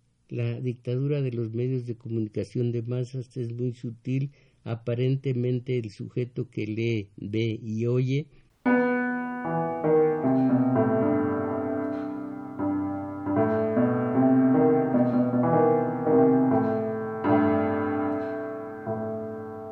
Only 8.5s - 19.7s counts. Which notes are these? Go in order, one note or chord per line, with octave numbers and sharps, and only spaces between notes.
B3
E3
D#3
C3
B2
A2
G2
G2
G2
A2
B2
C3
D#3
B2
B2
B2
E3
D#3
D#3
C3
A2
G2
A2
A2